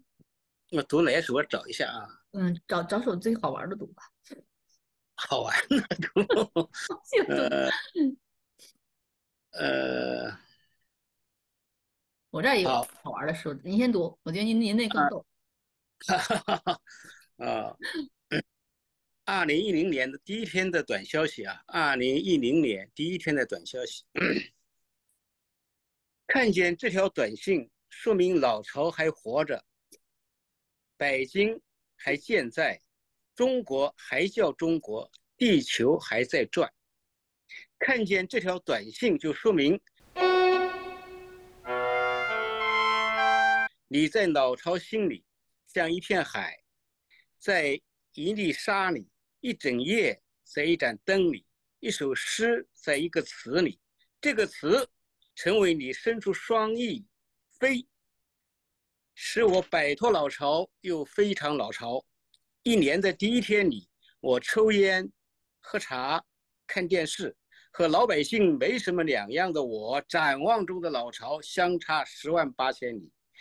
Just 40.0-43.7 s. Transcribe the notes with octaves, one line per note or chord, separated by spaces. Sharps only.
F#4
B2 F5
A3
C6
G5